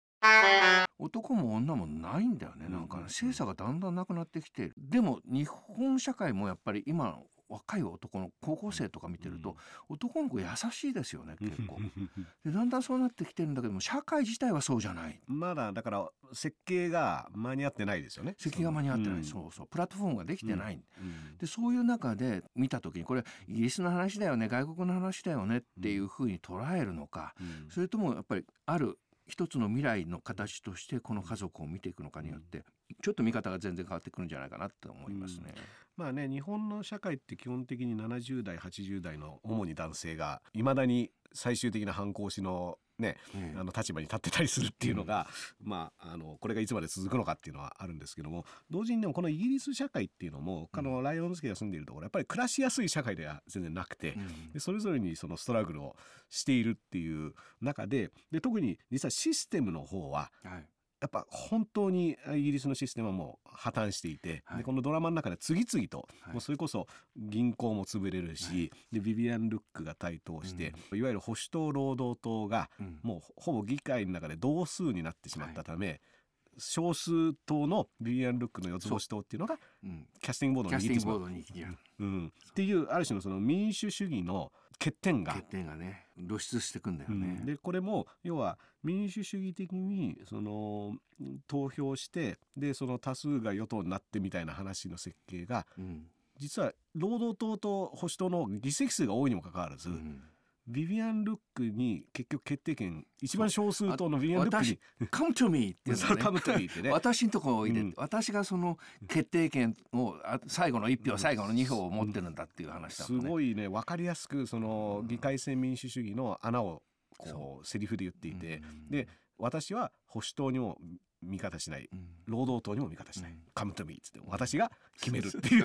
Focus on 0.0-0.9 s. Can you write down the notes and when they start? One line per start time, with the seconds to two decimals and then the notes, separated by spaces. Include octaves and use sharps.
0.23 A3
0.42 G3
0.60 F#3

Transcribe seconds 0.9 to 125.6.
男も女もないんだよね。なんかうんうん性差がだんだんなくなってきてでも日本社会もやっぱり今若い男の高校生とか見てると、男の子優しいですよね結構。でだんだんそうなってきてるんだけども社会自体はそうじゃない。まだだから設計が間に合ってないですよね。席が間に合ってない、うん。そうそう。プラットフォームができてない、うん。でそういう中で見た時にこれイギリスの話だよね外国の話だよねっていうふうに捉えるのか、うん。それともやっぱりある一つの未来の形としてこの家族を見ていくのかによってちょっと見方が全然変わってくるんじゃないかなと思いますね。まあね日本の社会って基本的に70代80代の主に男性がいまだに最終的な反抗しのね、うん。あの立場に立ってたりするっていうのが、まああのこれがいつまで続くのかっていうのはあるんですけども同時にでもこのイギリス社会っていうのもあのライオンズ家が住んでいるところやっぱり暮らしやすい社会では全然なくて、うん。でそれぞれにそのストラグルをしているっていう中でで特に実はシステムの方ははいやっぱ本当にイギリスのシステムはもう破綻していて、はい。でこのドラマの中で次々と、はい。もうそれこそ銀行も潰れるし、でビビアン・ルックが台頭して、いわゆる保守党労働党がうん。もうほぼ議会の中で同数になってしまったため、少数党のビビアン・ルックの四つ星党っていうのがうん。キャスティングボードに握ってしまう。うん、っていうある種のその民主主義の欠点が欠点がね露出してくんだようん。ね。でこれも要は民主主義的にその投票してでその多数が与党になってみたいな話の設計がうん。実は労働党と保守党の議席数が多いにもかかわらず、うんビビアン・ルックに結局決定権一番少数党のビビアン・ルック私にカムトリーってね。私のとこいで、うん。私がその 決定権をあ最後の1票最後の2票を持ってるんだっていう話だすもんね。ごいね。分かりやすくその議会制民主主義の穴をこうセリフで言っていて、で私は保守党にも味方しない。うん。労働党にも味方しない、うん。カムトミーっつって私が決めるっていう。